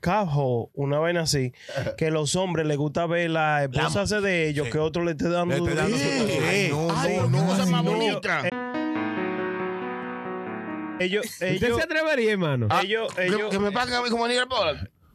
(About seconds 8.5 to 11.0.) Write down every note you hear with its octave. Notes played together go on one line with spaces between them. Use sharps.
B3
D#4
A2
F#3
F#3
F#3
B3
B3
F#3
A2
D#4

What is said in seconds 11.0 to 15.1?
Ellos, ¿Usted ellos, se atrevería, hermano? ellos, Que- ellos, que me paguen a mí como Aníbal Pola.